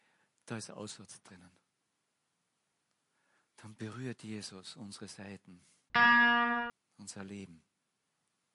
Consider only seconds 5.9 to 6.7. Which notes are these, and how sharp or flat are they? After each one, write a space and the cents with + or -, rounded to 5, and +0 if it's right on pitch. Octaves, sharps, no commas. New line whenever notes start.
A#3 +35